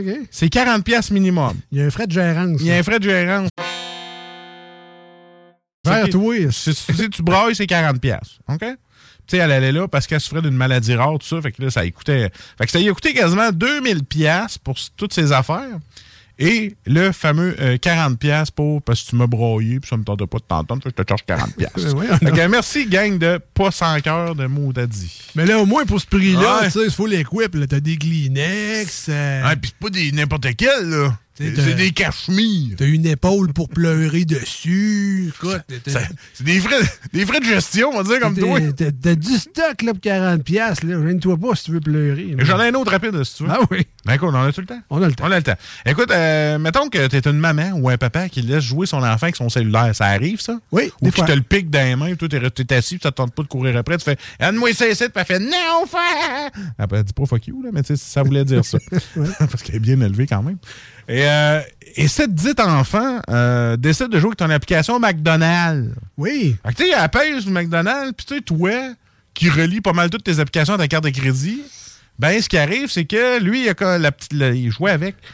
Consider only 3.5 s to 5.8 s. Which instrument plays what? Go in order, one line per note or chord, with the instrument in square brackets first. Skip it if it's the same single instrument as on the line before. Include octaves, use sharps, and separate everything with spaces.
[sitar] F3 B3